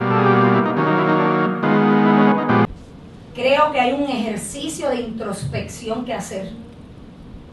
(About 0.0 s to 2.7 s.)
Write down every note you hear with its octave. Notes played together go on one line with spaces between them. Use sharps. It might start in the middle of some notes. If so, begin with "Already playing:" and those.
Already playing: B2 G3 A#3
A4
G#4
G4
F#4
F4
E4
D#4
D#3 F#3 A#3 C#4
D#4
E4
D#4
D4
D#3 G#3 B3 F4
E4
C#4
C#4
D#4
A#2 F3 G#3 B3 G4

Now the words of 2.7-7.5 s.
Creo que hay un ejercicio de introspección que hacer.